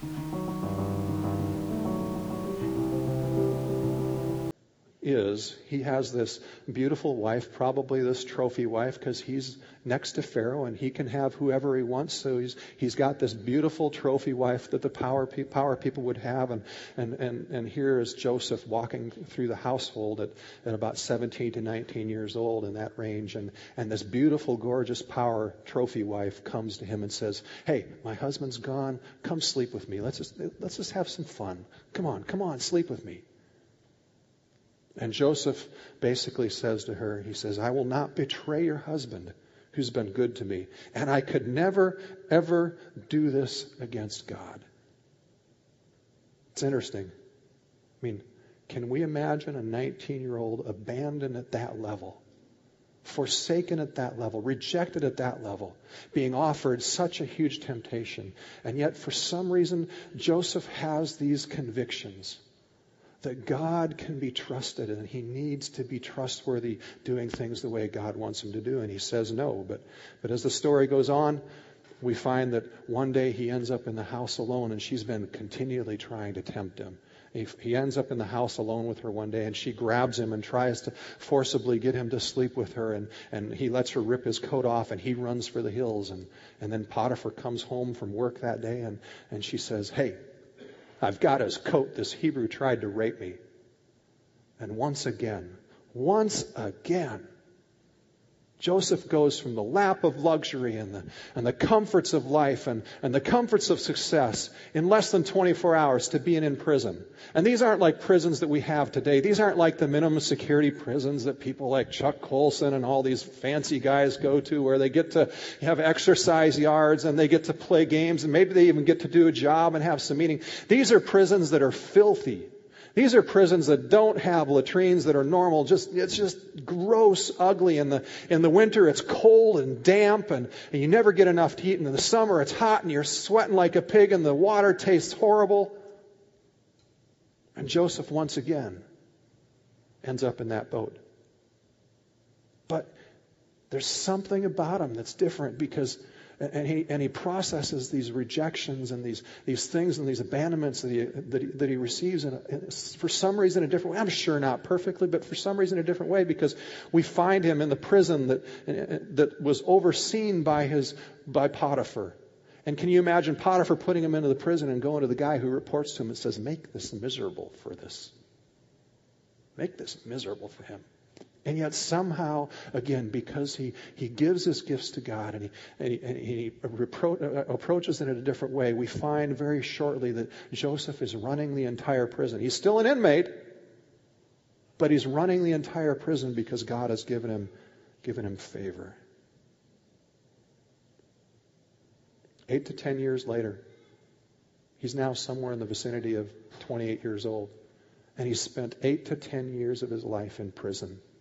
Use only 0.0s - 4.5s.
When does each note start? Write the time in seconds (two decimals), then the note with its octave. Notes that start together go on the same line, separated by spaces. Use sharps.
0.02 D#3
0.17 D#3
0.33 F#3
0.48 F#3
0.63 G2
0.78 G2
0.93 D#3
1.08 D#3
1.24 G2
1.39 D#3
1.54 G2
1.70 A3
1.85 F#3
2.00 A3
2.15 F#3
2.30 F#3
2.46 G3
2.61 C2
2.76 C2
2.92 C3
3.07 C3
3.22 E3
3.37 G3
3.53 G3
3.68 G3
3.83 C2
3.98 G3
4.14 E3
4.29 E3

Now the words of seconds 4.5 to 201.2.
is he has this beautiful wife, probably this trophy wife, because he's next to Pharaoh and he can have whoever he wants. So he's he's got this beautiful trophy wife that the power power people would have, and and and and here is Joseph walking through the household at at about 17 to 19 years old in that range, and and this beautiful, gorgeous power trophy wife comes to him and says, "Hey, my husband's gone. Come sleep with me. Let's just let's just have some fun. Come on, come on, sleep with me." And Joseph basically says to her, he says, I will not betray your husband who's been good to me. And I could never, ever do this against God. It's interesting. I mean, can we imagine a 19 year old abandoned at that level? Forsaken at that level, rejected at that level, being offered such a huge temptation. And yet, for some reason, Joseph has these convictions that God can be trusted and he needs to be trustworthy doing things the way God wants him to do. And he says no. But, but as the story goes on, we find that one day he ends up in the house alone and she's been continually trying to tempt him. He, ends up in the house alone with her one day and she grabs him and tries to forcibly get him to sleep with her and, and he lets her rip his coat off and he runs for the hills and, and then Potiphar comes home from work that day and, and she says, Hey, I've got his coat. This Hebrew tried to rape me. And once again, once again, Joseph goes from the lap of luxury and the, and the comforts of life and, and the comforts of success in less than 24 hours to being in prison. And these aren't like prisons that we have today. These aren't like the minimum security prisons that people like Chuck Colson and all these fancy guys go to where they get to have exercise yards and they get to play games and maybe they even get to do a job and have some meeting. These are prisons that are filthy these are prisons that don't have latrines that are normal. Just, it's just gross, ugly. In the, in the winter, it's cold and damp and, and you never get enough to eat. And in the summer, it's hot and you're sweating like a pig and the water tastes horrible. And Joseph once again ends up in that boat. But there's something about him that's different because and he, and he processes these rejections and these, these things and these abandonments that he, that he, that he receives in a, for some reason a different way. I'm sure not perfectly, but for some reason a different way because we find him in the prison that, uh, that was overseen by his, by Potiphar. And can you imagine Potiphar putting him into the prison and going to the guy who reports to him and says, make this miserable for this. Make this miserable for him. And yet somehow, again, because he, he gives his gifts to God and he, and he, and he repro- uh, approaches it in a different way, we find very shortly that Joseph is running the entire prison. He's still an inmate, but he's running the entire prison because God has given him, given him favor. Eight to ten years later, he's now somewhere in the vicinity of 28 years old. And he's spent eight to ten years of his life in prison